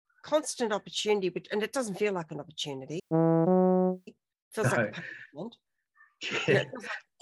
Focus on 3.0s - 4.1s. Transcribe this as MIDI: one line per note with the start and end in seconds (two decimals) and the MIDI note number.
3.11 3.44 52
3.46 3.90 54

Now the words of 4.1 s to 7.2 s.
It feels no. like a punishment yeah.